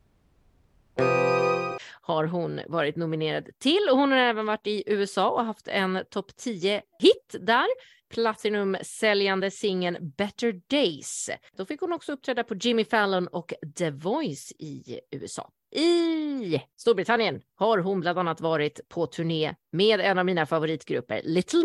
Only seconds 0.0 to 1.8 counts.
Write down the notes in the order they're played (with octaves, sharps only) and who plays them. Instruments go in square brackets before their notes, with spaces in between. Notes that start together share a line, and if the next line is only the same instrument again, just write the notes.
[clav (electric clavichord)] C3 [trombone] F3 [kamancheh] G4 D#6 [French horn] B4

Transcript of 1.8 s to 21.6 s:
har hon varit nominerad till. Och hon har även varit i USA och haft en topp 10-hit där. Platinum-säljande singeln Better Days. Då fick hon också uppträda på Jimmy Fallon och The Voice i USA. I Storbritannien har hon bland annat varit på turné med en av mina favoritgrupper, Little